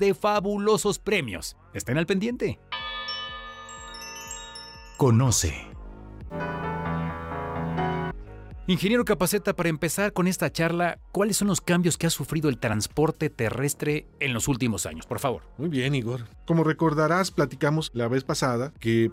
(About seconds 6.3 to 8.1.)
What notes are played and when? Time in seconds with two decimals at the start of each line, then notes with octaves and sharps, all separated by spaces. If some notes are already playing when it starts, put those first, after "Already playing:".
Already playing: E2 G3 D4 A4 D5
6.40 C#3 B3 B4
6.62 E2 A4
6.85 E2
7.09 E2
7.31 C#3
7.55 E2
7.77 C#3 F#4 F#5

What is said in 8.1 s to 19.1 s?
Ingeniero Capaceta, para empezar con esta charla, ¿cuáles son los cambios que ha sufrido el transporte terrestre en los últimos años, por favor? Muy bien, Igor. Como recordarás, platicamos la vez pasada que